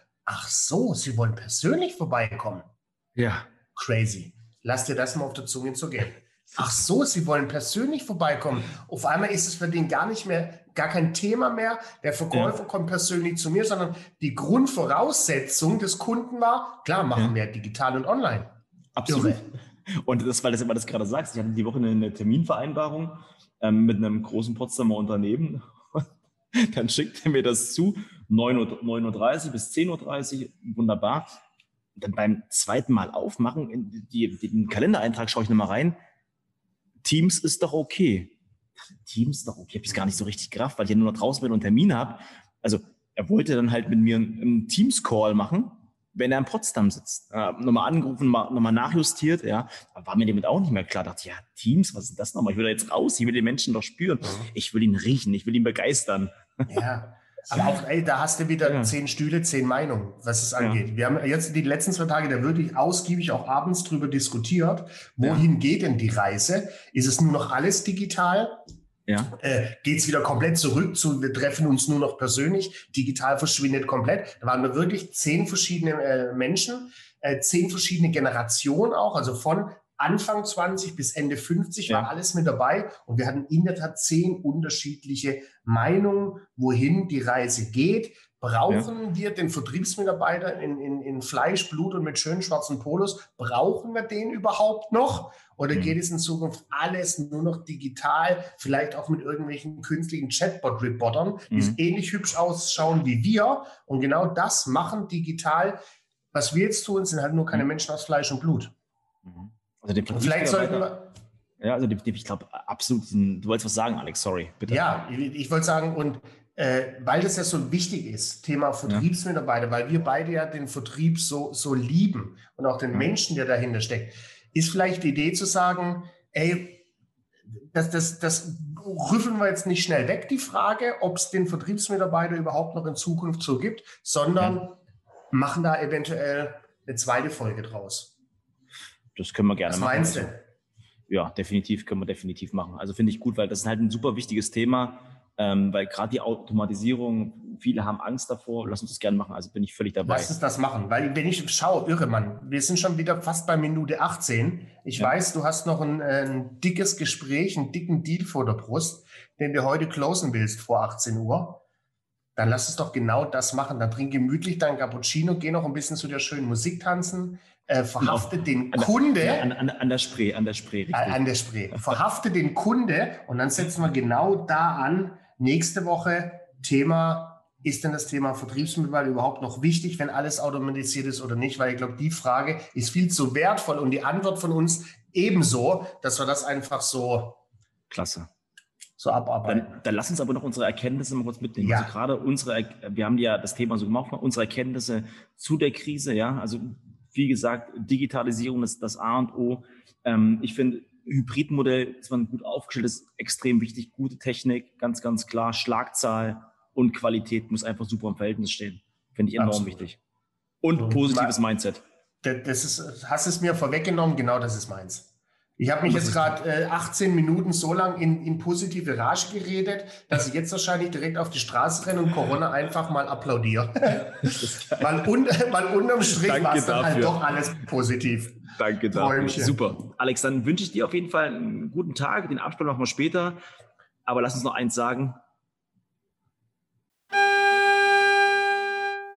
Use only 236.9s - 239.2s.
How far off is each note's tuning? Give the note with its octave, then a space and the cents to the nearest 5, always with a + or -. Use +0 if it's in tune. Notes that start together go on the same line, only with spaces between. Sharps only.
G4 +30 G5 +40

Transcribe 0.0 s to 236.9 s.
ach so, Sie wollen persönlich vorbeikommen. Ja. Crazy. Lass dir das mal auf der Zunge zu gehen. Ach so, Sie wollen persönlich vorbeikommen. Auf einmal ist es für den gar nicht mehr, gar kein Thema mehr. Der Verkäufer ja. kommt persönlich zu mir, sondern die Grundvoraussetzung des Kunden war, klar, machen ja. wir digital und online. Absolut. Irre. Und das, weil du immer das gerade sagst, ich hatte die Woche eine Terminvereinbarung ähm, mit einem großen Potsdamer Unternehmen Dann schickt er mir das zu, 9.30 Uhr, bis 10.30 Uhr, wunderbar. Und dann beim zweiten Mal aufmachen, in die, den Kalendereintrag schaue ich nochmal rein. Teams ist doch okay. Teams ist doch okay. Ich habe es gar nicht so richtig gerafft, weil ich ja nur noch draußen bin und Termine habe. Also er wollte dann halt mit mir einen Teams-Call machen, wenn er in Potsdam sitzt. Äh, nochmal angerufen, nochmal nachjustiert, ja. War mir damit auch nicht mehr klar. dachte, ja, Teams, was ist das nochmal? Ich will da jetzt raus, ich will den Menschen doch spüren. Ich will ihn riechen, ich will ihn begeistern. Ja, Aber auch, ey, da hast du wieder ja. zehn Stühle, zehn Meinungen, was es angeht. Ja. Wir haben jetzt die letzten zwei Tage da wirklich ausgiebig auch abends drüber diskutiert. Wohin ja. geht denn die Reise? Ist es nur noch alles digital? Ja. Äh, Geht es wieder komplett zurück zu, wir treffen uns nur noch persönlich, digital verschwindet komplett. Da waren wir wirklich zehn verschiedene äh, Menschen, äh, zehn verschiedene Generationen auch, also von Anfang 20 bis Ende 50 ja. war alles mit dabei und wir hatten in der Tat zehn unterschiedliche Meinungen, wohin die Reise geht. Brauchen ja. wir den Vertriebsmitarbeiter in, in, in Fleisch, Blut und mit schönen schwarzen Polos? Brauchen wir den überhaupt noch? Oder mhm. geht es in Zukunft alles nur noch digital, vielleicht auch mit irgendwelchen künstlichen Chatbot-Reportern, die mhm. ähnlich hübsch ausschauen wie wir? Und genau das machen digital. Was wir jetzt tun, sind halt nur keine mhm. Menschen aus Fleisch und Blut. Mhm. Also den vielleicht sollten wir. Ja, also ich glaube absolut. Du wolltest was sagen, Alex. Sorry, bitte. Ja, ich, ich wollte sagen und äh, weil das ja so wichtig ist, Thema Vertriebsmitarbeiter, ja. weil wir beide ja den Vertrieb so so lieben und auch den ja. Menschen, der dahinter steckt, ist vielleicht die Idee zu sagen, ey, das, das, das rüffeln wir jetzt nicht schnell weg, die Frage, ob es den Vertriebsmitarbeiter überhaupt noch in Zukunft so gibt, sondern ja. machen da eventuell eine zweite Folge draus das können wir gerne Was machen. Was meinst du? Also, ja, definitiv, können wir definitiv machen. Also finde ich gut, weil das ist halt ein super wichtiges Thema, ähm, weil gerade die Automatisierung, viele haben Angst davor. Lass uns das gerne machen. Also bin ich völlig dabei. Lass uns das machen, weil wenn ich schaue, irre Mann, wir sind schon wieder fast bei Minute 18. Ich ja. weiß, du hast noch ein, ein dickes Gespräch, einen dicken Deal vor der Brust, den du heute closen willst vor 18 Uhr dann lass es doch genau das machen. Dann trink gemütlich dein Cappuccino, geh noch ein bisschen zu der schönen Musik tanzen, äh, verhafte den an Kunde. Der, an, an, an, der Spree, an der Spree. Richtig. An der Spree. Verhafte den Kunde und dann setzen wir genau da an. Nächste Woche Thema, ist denn das Thema Vertriebsmittel überhaupt noch wichtig, wenn alles automatisiert ist oder nicht? Weil ich glaube, die Frage ist viel zu wertvoll und die Antwort von uns ebenso, dass wir das einfach so Klasse so abarbeiten. Dann, dann lass uns aber noch unsere Erkenntnisse mal kurz mitnehmen. Ja. Also gerade unsere, wir haben ja das Thema so gemacht, unsere Erkenntnisse zu der Krise, ja. Also wie gesagt, Digitalisierung ist das A und O. Ähm, ich finde, Hybridmodell, dass man gut aufgestellt ist, extrem wichtig. Gute Technik, ganz, ganz klar. Schlagzahl und Qualität muss einfach super im Verhältnis stehen. Finde ich enorm Absolut. wichtig. Und positives Mindset. Das ist, hast es mir vorweggenommen, genau das ist meins. Ich habe mich jetzt gerade äh, 18 Minuten so lang in, in positive Rage geredet, dass ich jetzt wahrscheinlich direkt auf die Straße renne und Corona einfach mal applaudiere. weil, un, weil unterm Strich war es dann halt doch alles positiv. Danke dafür. Super. Alex, dann wünsche ich dir auf jeden Fall einen guten Tag. Den Abspann machen wir später. Aber lass uns noch eins sagen.